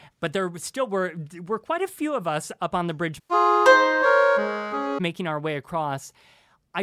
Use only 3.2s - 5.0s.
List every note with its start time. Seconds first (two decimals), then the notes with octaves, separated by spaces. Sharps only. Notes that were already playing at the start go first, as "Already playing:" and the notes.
3.31 F4 G#4
3.66 D#4 C5
4.02 A#4 C#5
4.37 G#3
4.72 C#4 G#4